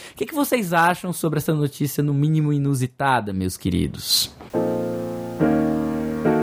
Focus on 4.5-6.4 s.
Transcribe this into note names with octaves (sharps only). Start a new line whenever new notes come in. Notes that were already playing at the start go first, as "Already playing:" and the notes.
A#2 F3 C4 D#4 A4
D#2 D#3 A#3 C#4
D#3 A#3 D#4 F#4 A4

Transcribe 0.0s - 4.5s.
O que, que vocês acham sobre essa notícia, no mínimo inusitada, meus queridos?